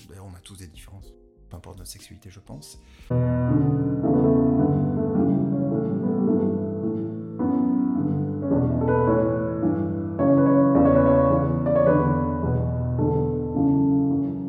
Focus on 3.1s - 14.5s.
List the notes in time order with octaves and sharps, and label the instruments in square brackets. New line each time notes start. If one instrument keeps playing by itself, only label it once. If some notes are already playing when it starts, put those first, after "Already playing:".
Already playing: [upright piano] E2 B2 B3
F#2 D3
E2 C#3 E3 A3
B3
A3
G2 D3 B3
A3
F#2 C#3 E3 G3
C#4
A2 E3 A3
G3
B3
A3
G3
G2 E3 A3
A2 E3
F#2 E3 B3
G2 D3
C#4
E2 D4
B2
E4
A4
B4
A2 E3 C#5
G2 E3
F#2 C#3 E3 C#5
B4
C#5
E2 C#3 E3 D5
C#5
B4
C#5
E2 C#3 E3
D5
C#5
E2 D3 B4
E2 B2
E2 D3 A4
F#2 C#3 E3
F#2 E3